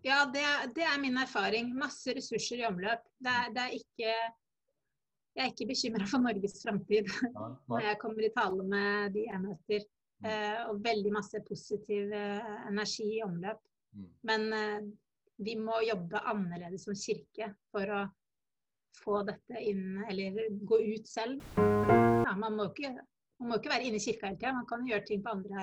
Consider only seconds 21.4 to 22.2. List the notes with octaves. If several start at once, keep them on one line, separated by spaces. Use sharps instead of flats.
G#2 G#3
G#3
A#2 A#3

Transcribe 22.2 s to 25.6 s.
Da. Man må ikke, man må ikke være inne i kirka hele tida, man kan gjøre ting på andre